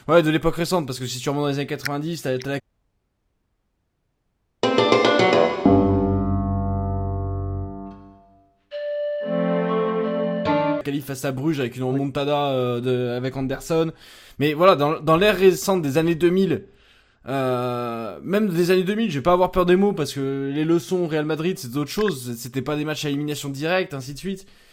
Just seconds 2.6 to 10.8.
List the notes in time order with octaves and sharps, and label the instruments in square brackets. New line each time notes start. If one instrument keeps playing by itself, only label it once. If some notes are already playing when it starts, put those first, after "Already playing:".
[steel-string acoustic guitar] C4
D4
C5
D4
F#3
E2
[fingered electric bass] F#1 C#4 [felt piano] G2 G3
[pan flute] D5
[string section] F3 A3 C4
[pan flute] C#6
D5
[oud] D#3 D4